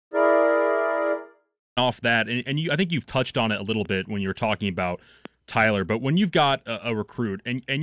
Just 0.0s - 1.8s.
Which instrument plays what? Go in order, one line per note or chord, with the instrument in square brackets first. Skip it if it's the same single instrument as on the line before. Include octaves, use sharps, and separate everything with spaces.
[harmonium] E4 G#4 A#4 D5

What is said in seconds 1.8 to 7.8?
off that, and, and you, I think you've touched on it a little bit when you were talking about Tyler, but when you've got a, a, recruit and, and